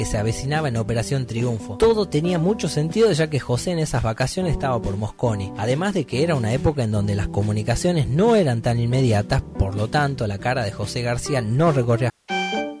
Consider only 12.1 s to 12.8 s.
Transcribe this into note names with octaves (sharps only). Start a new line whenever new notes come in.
F#3 G5
A3 D4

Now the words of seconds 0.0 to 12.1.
se avecinaban en Operación Triunfo. Todo tenía mucho sentido ya que José en esas vacaciones estaba por Mosconi, además de que era una época en donde las comunicaciones no eran tan inmediatas, por lo tanto la cara de José García no recorría